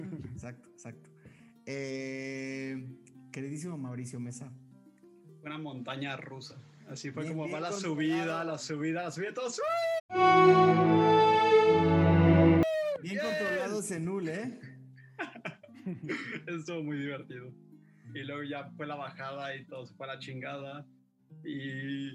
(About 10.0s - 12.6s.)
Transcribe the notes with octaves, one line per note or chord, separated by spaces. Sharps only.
A2 E3 F#4
A4
F#2 E3